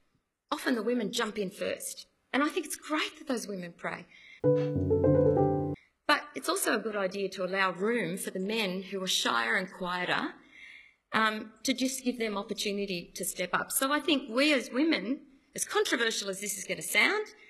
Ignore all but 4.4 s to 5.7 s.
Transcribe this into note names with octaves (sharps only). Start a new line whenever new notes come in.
D3 B4
F#2
A4
D3 C5
B4
A4
D3 G4